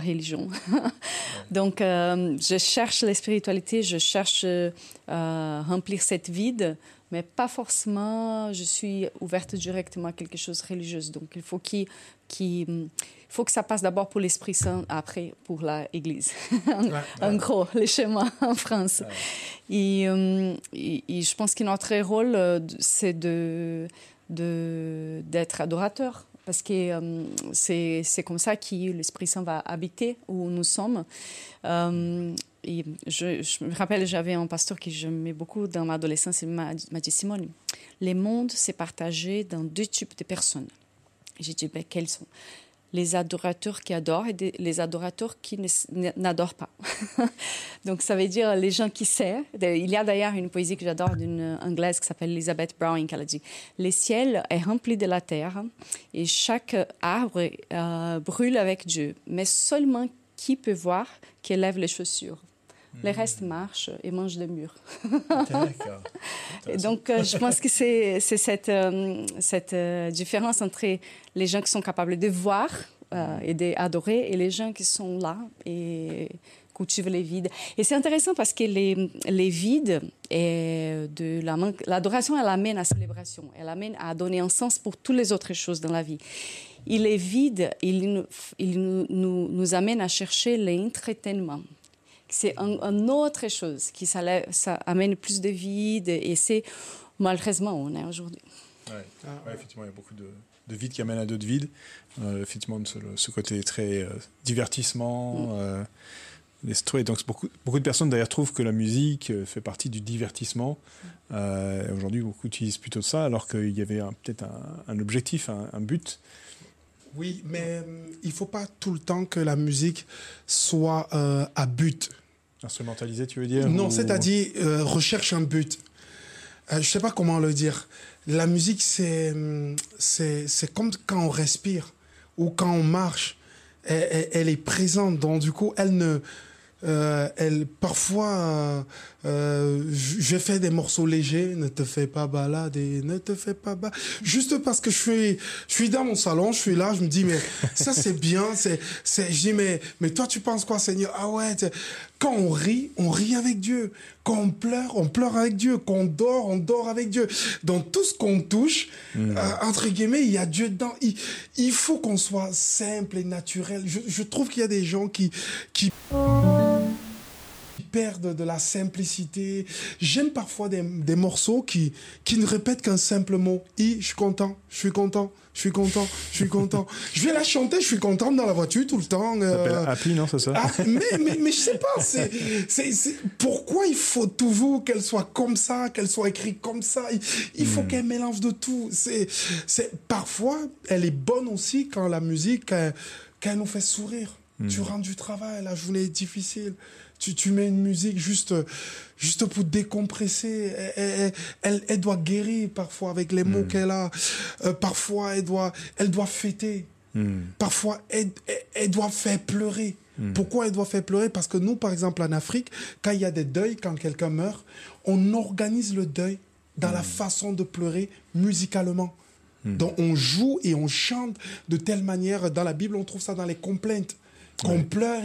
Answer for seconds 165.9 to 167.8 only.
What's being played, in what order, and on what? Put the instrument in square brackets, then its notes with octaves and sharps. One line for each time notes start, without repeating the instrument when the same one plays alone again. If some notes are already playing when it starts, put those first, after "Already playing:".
[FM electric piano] C2 [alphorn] C#4
[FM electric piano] A#2
[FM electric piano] F#3 [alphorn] D4
[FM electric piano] A3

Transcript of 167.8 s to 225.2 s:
perdent de la simplicité. J'aime parfois des, des morceaux qui qui ne répètent qu'un simple mot i je suis content je suis content je suis content je suis content je vais la chanter je suis content dans la voiture tout le temps Ça euh, Happy, non, c'est ça ah, mais, mais, mais je sais pas, c'est, c'est, pourquoi il faut toujours qu'elle soit comme ça, qu'elle soit écrite comme ça? Il, il faut qu'elle mélange de tout. C'est, c'est, parfois, elle est bonne aussi quand la musique, elle, qu'elle nous fait sourire. Tu rentres du travail, la journée est difficile. Tu, tu mets une musique juste, juste pour décompresser. Elle, elle, doit guérir parfois avec les mots qu'elle a. Euh, parfois, elle doit, elle doit fêter. Parfois, elle, elle, elle doit faire pleurer. Pourquoi elle doit faire pleurer? Parce que nous, par exemple, en Afrique, quand il y a des deuils, quand quelqu'un meurt, on organise le deuil dans la façon de pleurer musicalement. Donc on joue et on chante de telle manière. Dans la Bible, on trouve ça dans les complaintes. Qu'on pleure